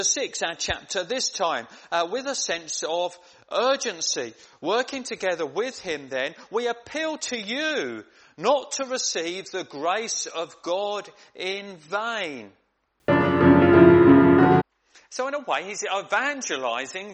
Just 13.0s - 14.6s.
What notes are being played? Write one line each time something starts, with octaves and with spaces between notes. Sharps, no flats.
F#2 C#3 F3 D4
F#2 C#3 F3
F4
F#2 C#3 F3 E4
F#2 C#3 F3
D3 F3 F#4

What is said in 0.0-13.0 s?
6, our chapter this time, uh, with a sense of urgency. Working together with him then, we appeal to you not to receive the grace of God in vain.